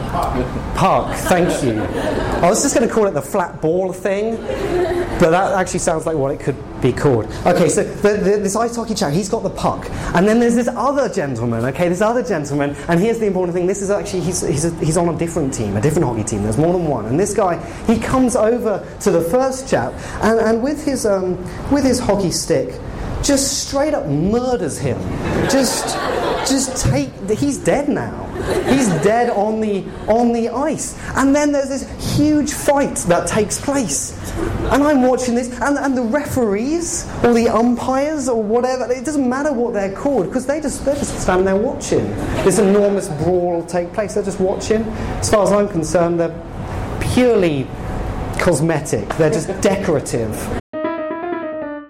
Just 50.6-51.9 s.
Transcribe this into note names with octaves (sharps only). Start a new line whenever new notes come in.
D#4
E4
D#4
E4
F4
E4
D#4
D#4
D4